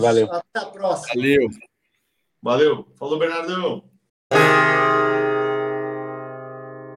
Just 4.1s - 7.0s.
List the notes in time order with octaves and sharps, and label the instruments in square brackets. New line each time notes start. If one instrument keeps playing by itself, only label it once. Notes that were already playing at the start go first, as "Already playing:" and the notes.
[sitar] C3 D#3 G#4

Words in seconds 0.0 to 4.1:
Valeu. Até a próxima. Valeu. Valeu. Falou, Bernardão.